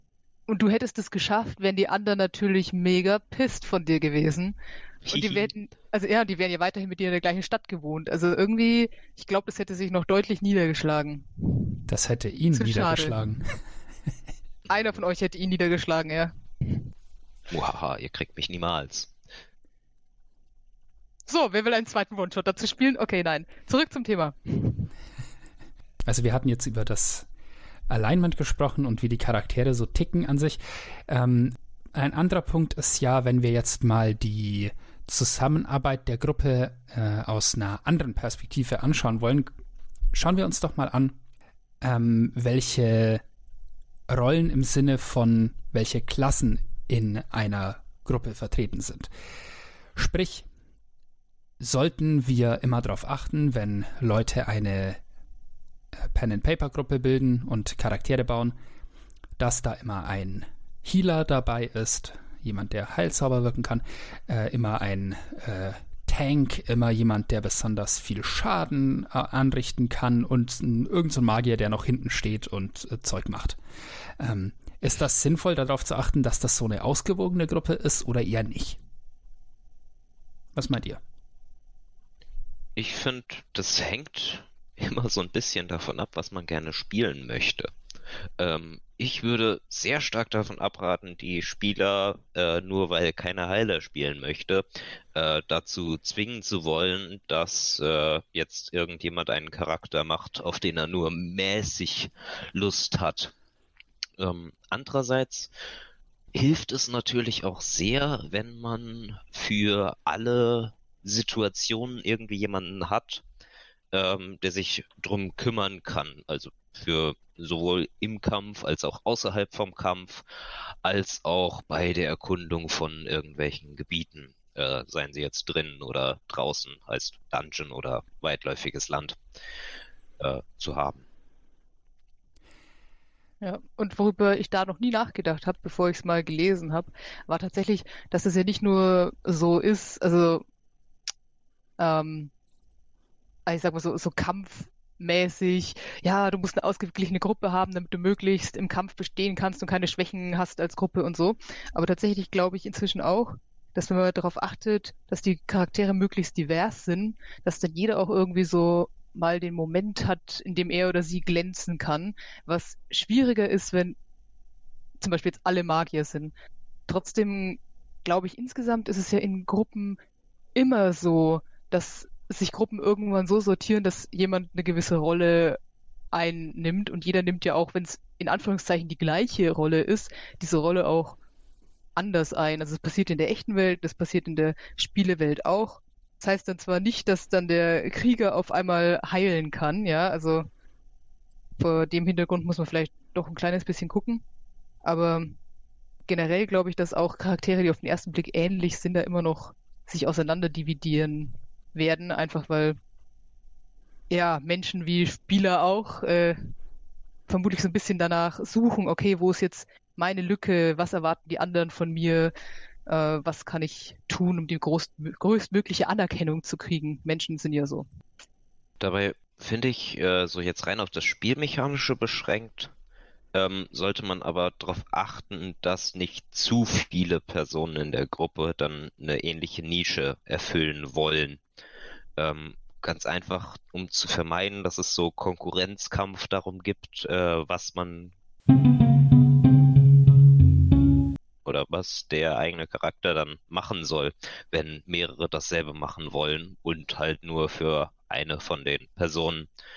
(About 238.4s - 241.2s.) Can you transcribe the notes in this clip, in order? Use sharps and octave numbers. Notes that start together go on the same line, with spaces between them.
C#3 C4
B3
C#3 A#3
C#3 B3
C#3 C4
C#3
C#3
F2
C#2 C#4